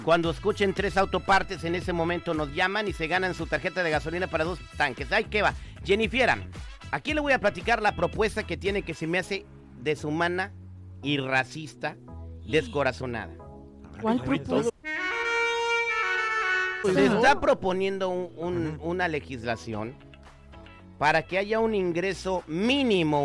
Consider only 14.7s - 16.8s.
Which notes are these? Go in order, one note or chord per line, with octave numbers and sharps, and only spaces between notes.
D#4
F#4
A#4
A#4
A4
F#4
A4
A4
F#4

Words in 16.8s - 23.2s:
Se está proponiendo un- un- una legislación para que haya un ingreso mínimo